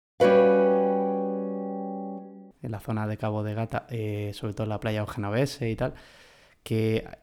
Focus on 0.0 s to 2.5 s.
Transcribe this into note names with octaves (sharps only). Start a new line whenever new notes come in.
G3 C#4 F#4 B4 F5